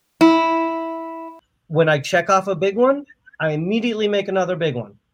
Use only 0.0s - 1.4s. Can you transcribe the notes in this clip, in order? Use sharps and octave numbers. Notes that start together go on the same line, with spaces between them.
E4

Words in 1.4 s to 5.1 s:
when i check off a big one I immediately make another big one.